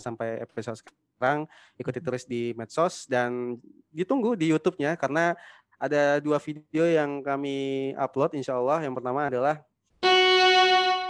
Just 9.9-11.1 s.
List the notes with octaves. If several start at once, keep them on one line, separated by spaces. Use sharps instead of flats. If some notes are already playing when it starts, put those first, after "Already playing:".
F#4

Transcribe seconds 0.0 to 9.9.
sampai episode sekarang. Ikuti terus di medsos dan ditunggu di YouTube-nya karena ada dua video yang kami upload insya Allah. Yang pertama adalah